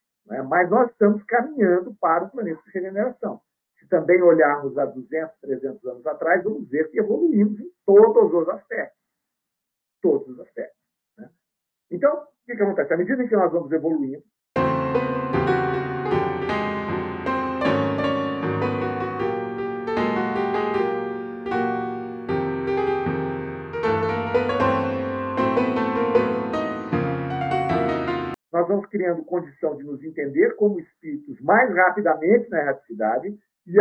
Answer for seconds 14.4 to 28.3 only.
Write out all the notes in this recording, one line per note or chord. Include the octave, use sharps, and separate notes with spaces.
E2 C#3 F#3 A3 C4 C5
B3 B4
E2 C#3 F#3 A3 G4
F#4
F#4
G#4
F2 D3 F#3 G4
G4
G#3 G#4
F2 D3 F#3
C4 C5
D5
G#2 D#3 F#3 A3 C#4 C#5
D5
C#4 C#5
G#2 D#3 F#3 A3
B3 B4
F#4
F#4
A#2 F#3 A#3 G4
G4
A4
A#2 F#3 G#3 A#3 G#4
F#4
G4
G#3 G#4
A#2 F#3 A#3 G4
G4
A#2 F#3 A#3 F#4
F2 C3 D#3 G4
G4
G#4
G4
F2 C3 D#3
A#4
G2 E3 A3 A4
A4
A#3 A#4
A#4
B3 B4
C#5
G2 E3 A3 C4 C5
A2 F#3 A3 C4 C5
B3 B4
A3 A4
A#3 A#4
A2 F#3 A3 B3 B4
D#4 D#5
F2 C#3 F3 A#3
F#5
F5
F#4 F#5
F2 C#3 F3 A#3 E4 E5
D#4 D#5
F4 F5